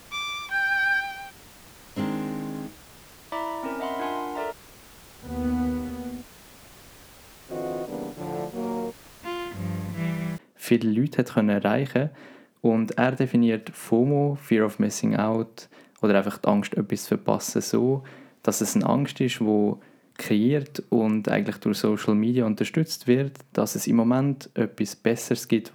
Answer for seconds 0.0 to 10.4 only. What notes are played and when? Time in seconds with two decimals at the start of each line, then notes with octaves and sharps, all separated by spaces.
0.12 D6
0.51 G5 G6
1.96 D#3 G#3 C4 D4
3.32 E4 D5 E5 A#5 B5 D6
3.63 C4 C#4 A#4
3.80 D#5 E5 F#5 B5 C6
3.99 D4 F4 A#4 F#5 G#5 C6
4.35 A4 A#4 D5 E5 A#5
5.23 D#2 B3
7.50 D3 E3 C4 F4 F#4 D#5
7.87 C#3 E3 G3 A#3 B3 D4
8.17 A2 D3 F3
8.53 D#2 A#2 F#3 A#3
9.24 F4
9.53 G2 F3
9.93 E3 G3